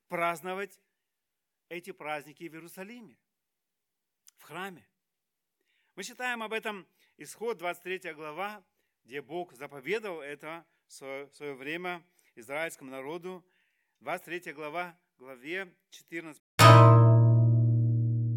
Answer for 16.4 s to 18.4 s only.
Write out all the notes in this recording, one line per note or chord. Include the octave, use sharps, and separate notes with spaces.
A#2 D#4 E4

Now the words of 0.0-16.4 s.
праздновать эти праздники в Иерусалиме, в храме. Мы читаем об этом исход 23 глава, где Бог заповедовал это в свое время израильскому народу. 23 глава, главе 14